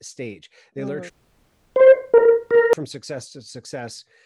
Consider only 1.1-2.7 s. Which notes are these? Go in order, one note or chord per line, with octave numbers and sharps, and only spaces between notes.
C5
A#4
A#4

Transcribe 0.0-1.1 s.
stage. They lurch mm-hmm.